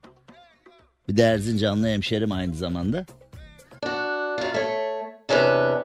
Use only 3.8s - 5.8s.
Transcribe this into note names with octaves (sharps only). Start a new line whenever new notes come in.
D4 F#4
F#2 F4
A3 C#5
E2 C3 C#4 D4 G4 B4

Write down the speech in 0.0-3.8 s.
Bir de Erzincanlı hemşerim aynı zamanda.